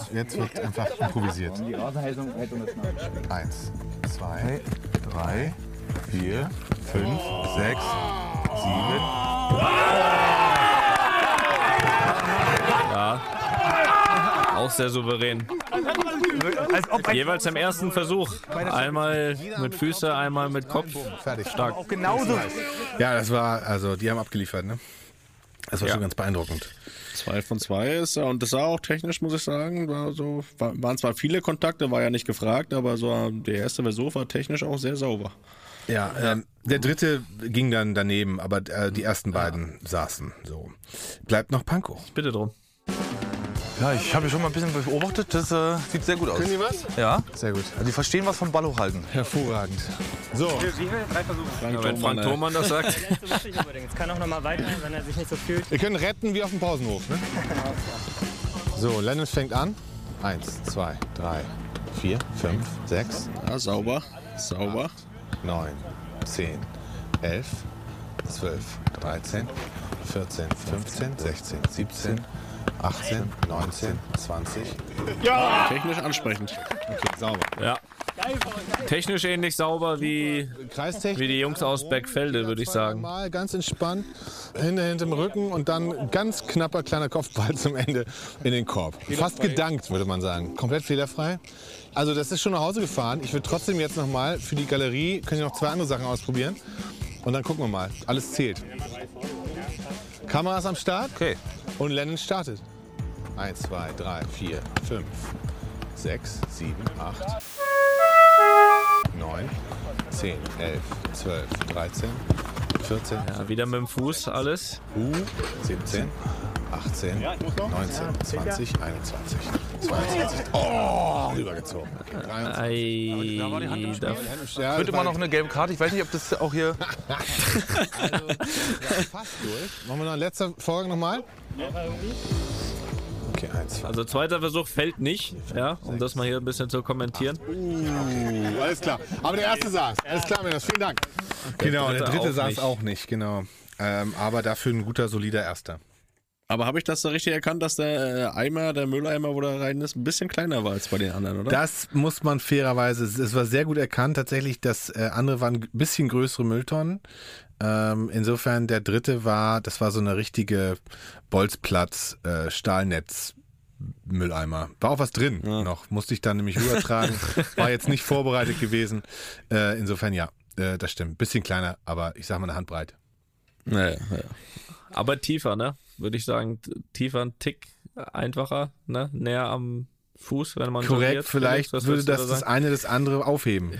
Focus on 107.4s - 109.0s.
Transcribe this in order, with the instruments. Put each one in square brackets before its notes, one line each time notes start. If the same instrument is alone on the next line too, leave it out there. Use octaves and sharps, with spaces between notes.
[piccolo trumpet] C#5
E5
G#4
D6